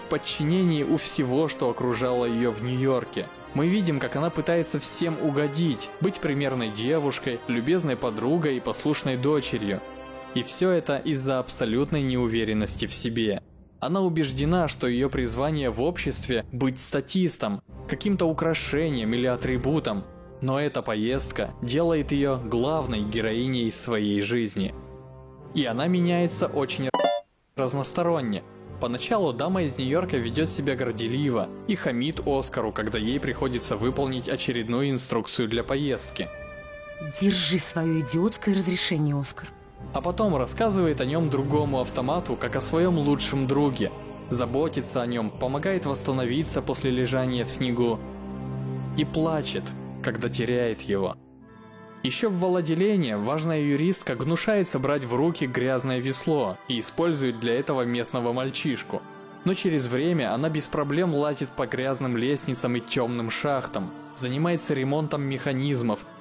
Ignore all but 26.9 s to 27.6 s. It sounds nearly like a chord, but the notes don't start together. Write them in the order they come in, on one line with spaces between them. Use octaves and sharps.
B5 D5 F5